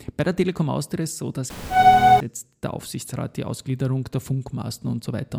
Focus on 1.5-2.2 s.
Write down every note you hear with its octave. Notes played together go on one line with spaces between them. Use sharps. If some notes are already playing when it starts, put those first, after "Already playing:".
B2 G#3 F#5